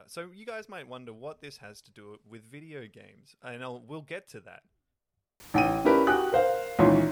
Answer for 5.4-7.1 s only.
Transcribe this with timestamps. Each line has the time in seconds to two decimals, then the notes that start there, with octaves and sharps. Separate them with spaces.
5.54 A1 G5 D#7
5.85 C#4 D4 E4 G4 A#4 B4
6.07 F#4 G4 G5 G#5 D#6 F#6
6.32 A#4 C5 F5
6.79 C#2 A#2 D#3 E3 C#5 C6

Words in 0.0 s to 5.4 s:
So you guys might wonder what this has to do with video games, and I'll, we'll get to that.